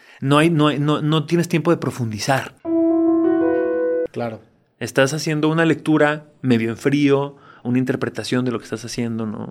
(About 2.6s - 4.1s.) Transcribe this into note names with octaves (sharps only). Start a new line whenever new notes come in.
E4
F4
F4
F#4
B4